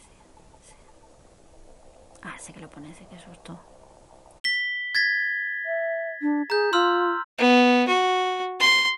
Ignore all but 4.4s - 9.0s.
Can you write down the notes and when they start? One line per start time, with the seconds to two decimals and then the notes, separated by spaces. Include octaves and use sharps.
4.44 B6 G7
4.95 G#6 A6 B6
5.66 E5
6.22 D4
6.50 G#4 A#5 G6
6.73 F4 C6 E6 F6
7.38 B3
7.88 F#4
8.60 C6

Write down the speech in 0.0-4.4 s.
sí. sí. Ah, sí que lo pone, sí que susto.